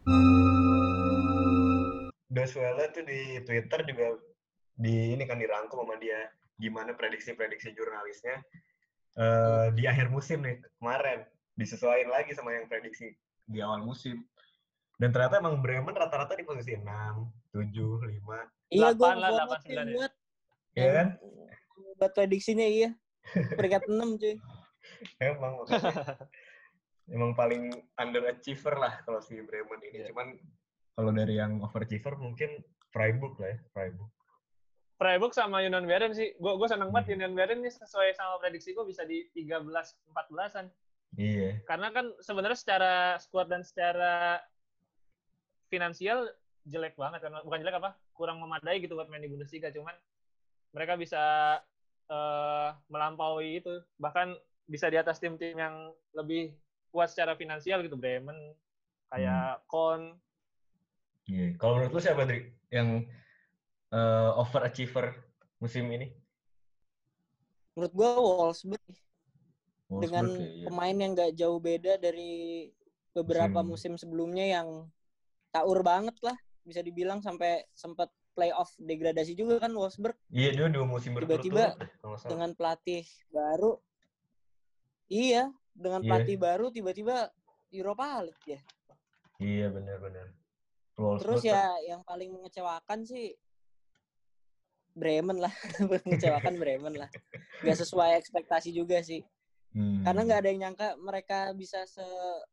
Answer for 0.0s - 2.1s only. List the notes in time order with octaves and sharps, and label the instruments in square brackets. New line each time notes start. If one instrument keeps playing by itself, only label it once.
[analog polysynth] F#2 C4 D#6 E6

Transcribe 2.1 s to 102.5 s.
Doswell tuh di Twitter juga di ini kan dirangkum sama dia gimana prediksi-prediksi jurnalisnya eh, di akhir musim nih kemarin disesuaikan lagi sama yang prediksi di awal musim dan ternyata emang Bremen rata-rata di posisi 6, 7, 5 Iya gue Delapan lah, banget delapan, sih sembilan ya. buat ya kan? buat prediksinya iya. Peringkat 6 cuy. Emang emang paling underachiever lah kalau si Bremen ini Iya. cuman kalau dari yang overachiever mungkin Freiburg lah ya Freiburg Freiburg sama Union Berlin sih. Gue gue seneng banget Union Berlin nih sesuai sama prediksi gue bisa di 13 14-an. Iya. Karena kan sebenarnya secara squad dan secara finansial jelek banget kan. Bukan jelek apa? Kurang memadai gitu buat main di Bundesliga. Cuman mereka bisa eh, melampaui itu. Bahkan bisa di atas tim-tim yang lebih kuat secara finansial gitu. Bremen, kayak Kon. Iya. Kalau menurut lu siapa, Dri? Yang eh, overachiever musim ini? Menurut gue Wolfsburg Wolfsburg dengan ya, iya. pemain yang nggak jauh beda dari beberapa Musim- musim, sebelumnya yang taur banget lah bisa dibilang sampai sempat playoff degradasi juga kan Wolfsburg Iya, dia dua musim Tiba-tiba nggak salah. dengan pelatih baru iya dengan Iya. pelatih baru tiba-tiba Europa League ya Iya, benar-benar. Terus ya yang paling mengecewakan sih Bremen lah. Mengecewakan Bremen lah. Nggak sesuai ekspektasi juga sih. Hmm. karena nggak ada yang nyangka mereka bisa se